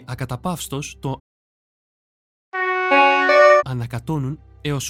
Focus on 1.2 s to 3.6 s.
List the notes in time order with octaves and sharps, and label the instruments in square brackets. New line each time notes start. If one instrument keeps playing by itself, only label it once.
[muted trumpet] F#4
[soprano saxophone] C#4
D5